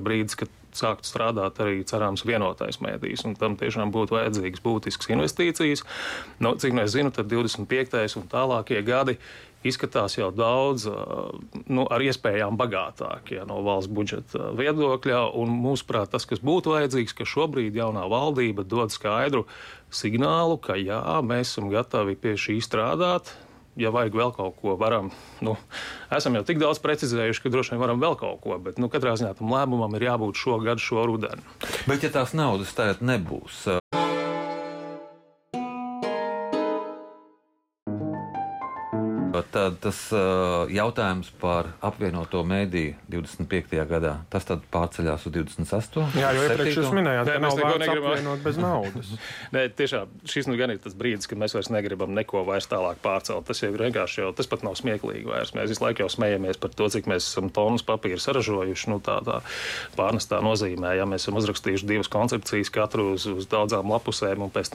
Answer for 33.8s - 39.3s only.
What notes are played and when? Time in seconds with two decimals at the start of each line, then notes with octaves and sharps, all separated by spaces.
33.93 E3 D4 A4
35.54 B3
36.02 G#3 A#4 G#5 C6
36.52 D#4 G#4 A4 B4
37.87 G#2
38.00 D#3
38.13 A5
38.34 G5
38.61 C6
38.76 A5
38.93 A2
39.18 F#2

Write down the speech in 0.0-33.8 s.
ir brīdis, kad sāktu strādāt arī cerams vienotais mēdījis, un tam tiešām būtu vajadzīgas būtiskas investīcijas. Nu, cik mēs zinām, tad 25. un tālākie gadi izskatās jau daudz nu, ar iespējām bagātāk ja, no valsts budžeta viedokļa. Mūsuprāt, tas, kas būtu vajadzīgs, ka šobrīd jaunā valdība dod skaidru signālu, ka jā, mēs esam gatavi pie šī strādāt ja vajag vēl kaut ko, varam. Nu, esam jau tik daudz precizējuši, ka droši vien varam vēl kaut ko, bet nu, katrā ziņā tam lēmumam ir jābūt šogad, šo rudeni. Bet, ja tās naudas tagad nebūs,